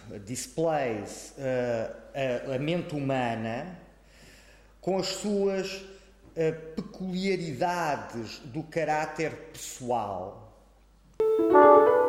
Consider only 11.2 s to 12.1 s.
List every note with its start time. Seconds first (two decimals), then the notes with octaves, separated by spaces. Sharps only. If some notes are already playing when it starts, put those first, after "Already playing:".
Already playing: A4
11.38 E4
11.50 D4 F#4
11.62 G#4
11.74 A4
11.86 B4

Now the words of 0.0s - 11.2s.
displays uh, a, a, mente humana com as suas peculiaridades do caráter pessoal.